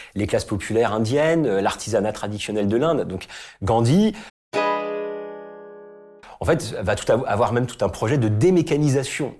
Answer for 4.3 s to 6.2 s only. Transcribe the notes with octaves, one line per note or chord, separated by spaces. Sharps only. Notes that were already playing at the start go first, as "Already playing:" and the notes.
F3 G#3 D4 G#4 B4 D#5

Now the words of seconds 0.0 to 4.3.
les classes populaires indiennes, euh, l'artisanat traditionnel de l'Inde. Donc Gandhi,